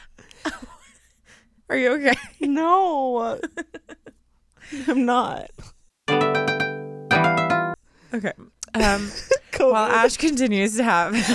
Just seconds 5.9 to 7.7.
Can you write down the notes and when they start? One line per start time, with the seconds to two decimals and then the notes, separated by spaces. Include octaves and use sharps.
6.08 D3 G3 B3 D5
6.21 E5
6.35 G5
6.48 G5
6.60 G5
7.11 E3 G3 B3 G5
7.24 F5
7.37 E5
7.50 F4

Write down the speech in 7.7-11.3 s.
Okay. Um, while Ash continues to have.